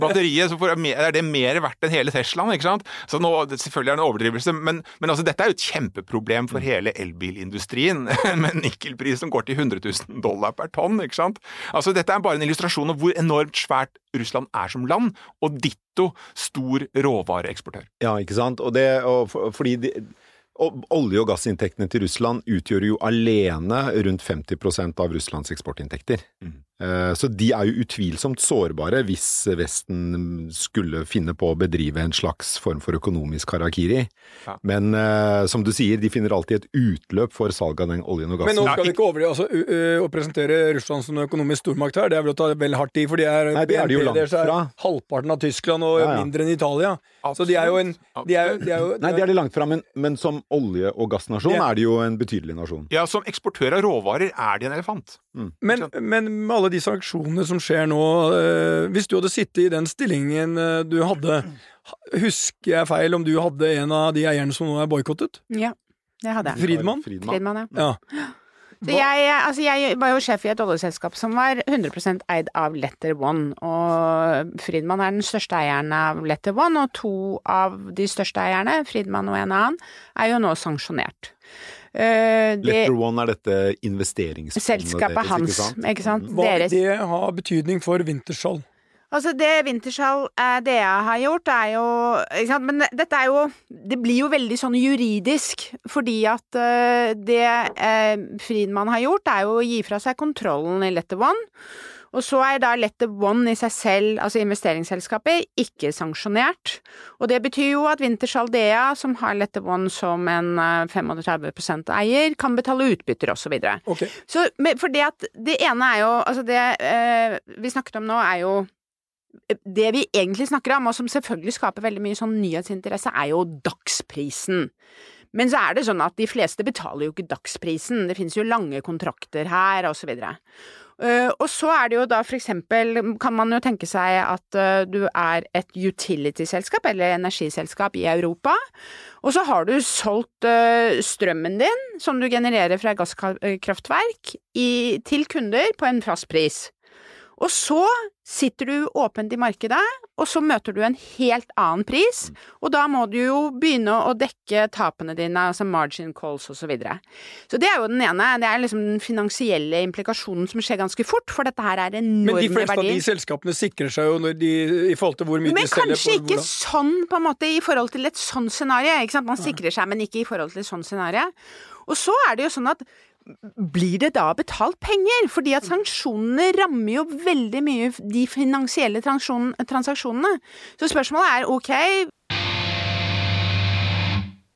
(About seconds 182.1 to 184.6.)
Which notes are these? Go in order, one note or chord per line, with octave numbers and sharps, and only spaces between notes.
G2 F3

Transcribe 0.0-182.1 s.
batteriet, så er det mer verdt enn hele Teslaen, ikke sant? Så nå, selvfølgelig er det en overdrivelse, men, men altså, dette er jo et kjempeproblem for hele elbilindustrien, med nikkelpris som går til 100 000 dollar per tonn, ikke sant? Altså, dette er bare en illustrasjon av hvor enormt svært Russland er som land, og ditto stor råvareeksportør. Ja, ikke sant. Og det, og for, fordi de, og olje- og gassinntektene til Russland utgjør jo alene rundt 50 av Russlands eksportinntekter. Mm. Eh, så de er jo utvilsomt sårbare hvis Vesten skulle finne på å bedrive en slags form for økonomisk harakiri. Ja. Men uh, som du sier, de finner alltid et utløp for salg av den oljen og gassen. Men nå skal vi ikke overdrive altså, å presentere Russland som en økonomisk stormakt her, det er vel å ta vel hardt i, for de er, Nei, det er de jo langt fra. halvparten av Tyskland og ja, ja. mindre enn Italia. Absolutt. Så de er jo en de er, de er jo, Nei, det er de langt fra, men, men som olje- og gassnasjon er de jo en betydelig nasjon. Ja, som eksportør av råvarer er de en elefant. Mm. Men, men med alle de sanksjonene som skjer nå, eh, hvis du hadde sittet i den stillingen eh, du hadde, husker jeg feil om du hadde en av de eierne som nå er boikottet? Ja, det hadde jeg. Friedmann? Friedmann, ja. ja. Så jeg, altså jeg, var jo sjef i et oljeselskap som var 100 eid av Letter One. Og Fridman er den største eieren av Letter One, og to av de største eierne, Fridman og en annen, er jo nå sanksjonert. Uh, Letter One er dette investeringsfondet Selskapet deres, hans, ikke sant? Ikke sant? Hva vil det ha betydning for Wintershall? Altså, det Wintershall det DA har gjort, er jo ikke sant? Men dette er jo Det blir jo veldig sånn juridisk, fordi at uh, det uh, Friedmann har gjort, er jo å gi fra seg kontrollen i Letter One. Og så er da Letter One i seg selv, altså investeringsselskapet, ikke sanksjonert. Og det betyr jo at Winters Aldea, som har Letter One som en 35% eier, kan betale utbytter osv. Okay. Så, for det at det ene er jo Altså det eh, vi snakket om nå, er jo det vi egentlig snakker om, og som selvfølgelig skaper veldig mye sånn nyhetsinteresse, er jo dagsprisen. Men så er det sånn at de fleste betaler jo ikke dagsprisen, det finnes jo lange kontrakter her, og så videre. Uh, og så er det jo da for eksempel, kan man jo tenke seg at uh, du er et utility-selskap eller energiselskap i Europa, og så har du solgt uh, strømmen din, som du genererer fra gasskraftverk, til kunder på en fast pris. Og så sitter du åpent i markedet, og så møter du en helt annen pris, mm. og da må du jo begynne å dekke tapene dine, altså margin calls og så videre. Så det er jo den ene, det er liksom den finansielle implikasjonen som skjer ganske fort, for dette her er enorme verdier. Men de fleste verdier. av de selskapene sikrer seg jo de, i forhold til hvor mye men de selger. Men kanskje ikke sånn, på en måte, i forhold til et sånn scenario, ikke sant. Man sikrer seg, men ikke i forhold til et sånn scenario. Og så er det jo sånn at blir det da betalt penger? Fordi at sanksjonene rammer jo veldig mye de finansielle transaksjonene. Så spørsmålet er ok,